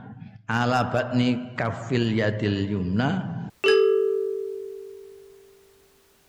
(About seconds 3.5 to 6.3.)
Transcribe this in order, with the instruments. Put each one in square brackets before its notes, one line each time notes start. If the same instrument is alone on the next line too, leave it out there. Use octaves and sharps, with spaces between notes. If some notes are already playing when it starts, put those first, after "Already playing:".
[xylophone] G4 A4 G#6